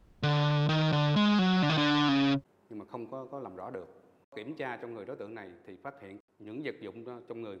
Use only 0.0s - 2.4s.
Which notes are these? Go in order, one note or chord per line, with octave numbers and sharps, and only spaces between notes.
D3
D#3
D3
G#3
F#3
D3
D#3
D3
C#3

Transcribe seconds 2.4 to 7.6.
nhưng mà không có có làm rõ được. Kiểm tra trong người đối tượng này thì phát hiện những vật dụng trong người